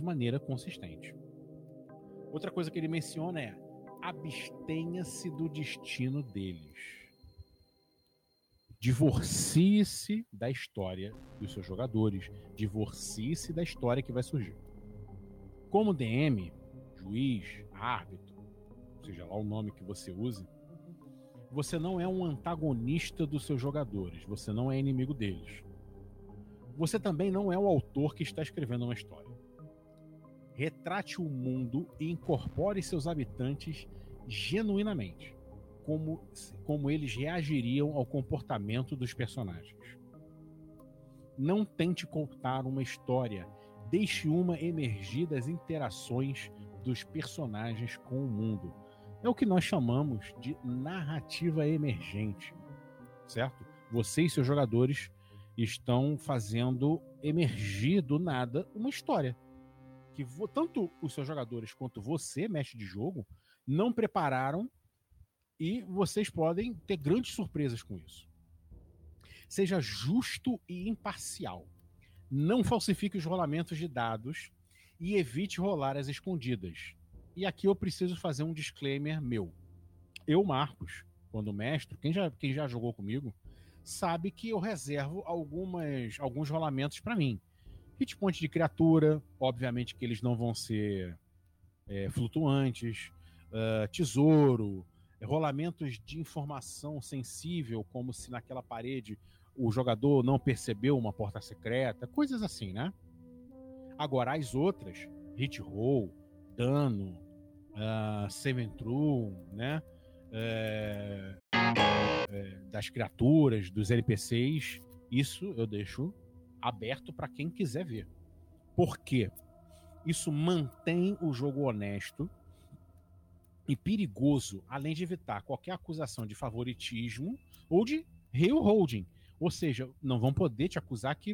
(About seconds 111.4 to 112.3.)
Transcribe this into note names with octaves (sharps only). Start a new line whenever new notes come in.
A#2 F#3 G#4
D#2 G#2 B4 C#5 G#5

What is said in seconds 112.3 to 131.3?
é, das criaturas, dos NPCs, isso eu deixo aberto para quem quiser ver. Por quê? Isso mantém o jogo honesto e perigoso, além de evitar qualquer acusação de favoritismo ou de railroading. Ou seja, não vão poder te acusar que